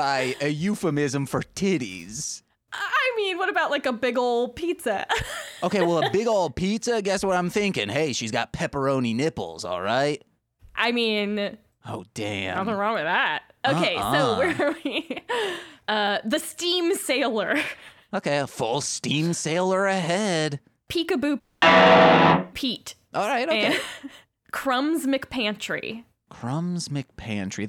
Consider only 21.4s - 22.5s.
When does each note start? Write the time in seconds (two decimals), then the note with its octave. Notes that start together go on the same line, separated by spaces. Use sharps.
21.63 F#2 E3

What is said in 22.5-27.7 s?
Pete, All right. Okay. Crumbs McPantry. Crumbs McPantry.